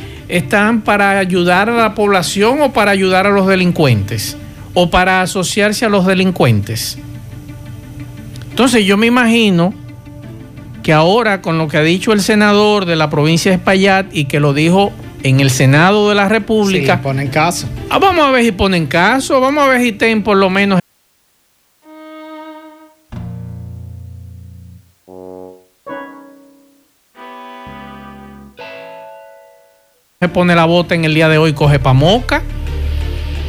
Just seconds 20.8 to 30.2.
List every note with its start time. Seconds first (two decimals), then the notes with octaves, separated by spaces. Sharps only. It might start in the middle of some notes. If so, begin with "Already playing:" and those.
21.86 D#4
23.12 F2 A#2
25.08 F#2
25.87 C#4 D#4 B4 C#5
27.15 B3 E4 G4 C#5
27.66 C#2
28.59 B4 C#5 E5 A5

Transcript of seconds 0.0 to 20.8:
están para ayudar a la población o para ayudar a los delincuentes o para asociarse a los delincuentes. Entonces yo me imagino que ahora con lo que ha dicho el senador de la provincia de Espaillat y que lo dijo en el Senado de la República. Sí, ponen caso. Ah, vamos a ver si ponen caso, vamos a ver si TEN por lo menos